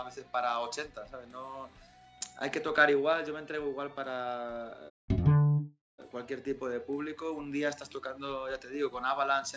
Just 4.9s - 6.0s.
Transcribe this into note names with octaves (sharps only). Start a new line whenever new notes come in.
F#2
F2
D3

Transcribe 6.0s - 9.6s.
cualquier tipo de público. Un día estás tocando, ya te digo, con Avalanche